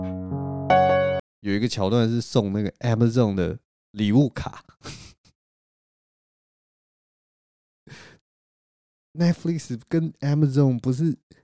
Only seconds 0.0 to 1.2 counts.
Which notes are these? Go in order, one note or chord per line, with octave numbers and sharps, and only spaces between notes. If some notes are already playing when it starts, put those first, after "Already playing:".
Already playing: F#2
C#3
F#2 C#5 F#5
C#5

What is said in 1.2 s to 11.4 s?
有一个桥段是送那个 Amazon 的 礼物卡。Netflix 跟 Amazon 不是